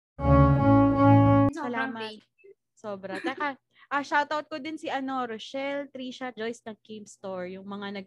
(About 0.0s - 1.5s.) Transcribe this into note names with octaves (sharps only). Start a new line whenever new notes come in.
D2 C#3 C#4
A1 A2 C#4
A1 A2 C#4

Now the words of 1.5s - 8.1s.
Sobrang Salamat. thank Sobra. Teka, ah, shoutout ko din si ano, Rochelle, Trisha, Joyce ng Kim Store, yung mga nag